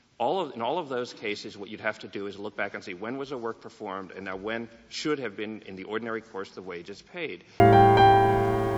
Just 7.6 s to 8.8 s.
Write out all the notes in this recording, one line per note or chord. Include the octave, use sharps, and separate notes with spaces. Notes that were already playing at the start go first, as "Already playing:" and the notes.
Already playing: A2 G3 F5
G5
G5